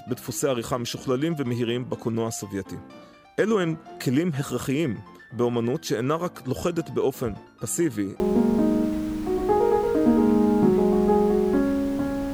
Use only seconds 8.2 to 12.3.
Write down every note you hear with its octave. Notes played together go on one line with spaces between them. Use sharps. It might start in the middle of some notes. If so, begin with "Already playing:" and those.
Already playing: F#3 G#3
A#3
D#4
F#4
F#4
G#4
A#4
G#4
A#4
D#4
A#3
G#3
F#3
G#3
F#4
G#4
F#4
C#4
C#4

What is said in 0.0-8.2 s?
בדפוסי עריכה משוכללים ומהירים בקולנוע הסובייטי. אלו הם כלים הכרחיים באומנות שאינה רק לוכדת באופן פסיבי